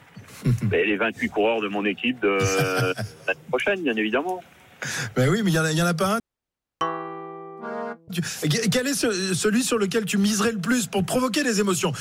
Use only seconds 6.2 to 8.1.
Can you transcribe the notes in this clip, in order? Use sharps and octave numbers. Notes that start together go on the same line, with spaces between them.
E3 G4 C#6
G#3 A#3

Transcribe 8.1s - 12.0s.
Tu- Quel est ce- celui sur lequel tu miserais le plus pour provoquer des émotions?